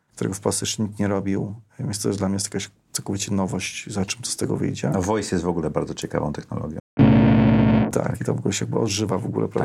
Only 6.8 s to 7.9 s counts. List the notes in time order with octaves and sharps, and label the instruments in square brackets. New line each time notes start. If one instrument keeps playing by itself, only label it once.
[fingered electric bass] B1 A2 C#3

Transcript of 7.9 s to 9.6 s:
Tak, tak. i to w ogóle się jakby odżywa w ogóle, prawda?